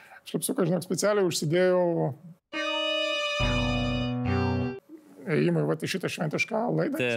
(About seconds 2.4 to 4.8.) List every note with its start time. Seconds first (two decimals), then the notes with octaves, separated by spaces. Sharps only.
2.54 D#4 D5 D#6
3.40 F#1 B2
4.25 F#2 G4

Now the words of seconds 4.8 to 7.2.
ėjimui va, į šitą šventišką laidą.